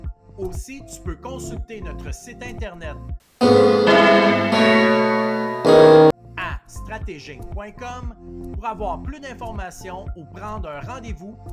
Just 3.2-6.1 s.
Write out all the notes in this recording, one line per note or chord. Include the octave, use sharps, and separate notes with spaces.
F2 G#2 B3
G3 E4
B2 A3 C#5
E2 D#3 C#4 G#4